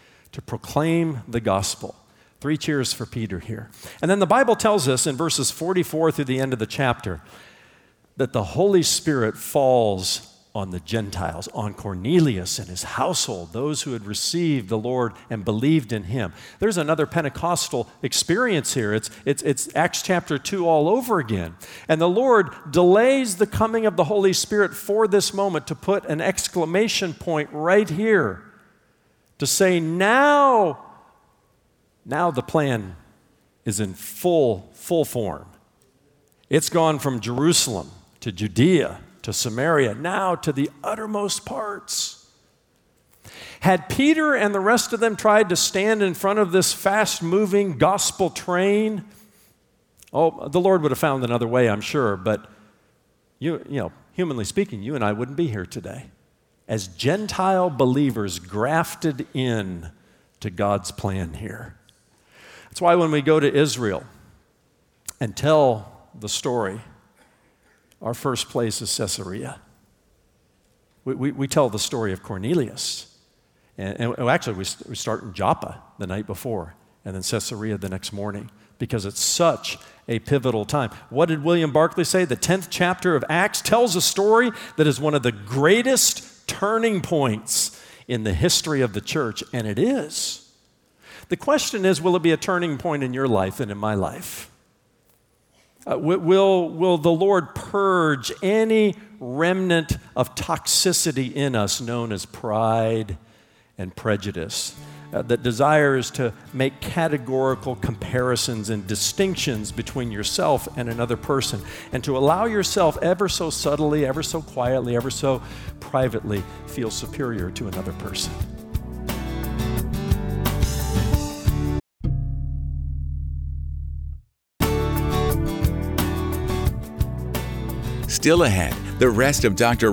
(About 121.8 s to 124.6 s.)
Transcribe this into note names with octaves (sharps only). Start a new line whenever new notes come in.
D1 C#3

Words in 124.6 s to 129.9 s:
Still ahead, the rest of Dr.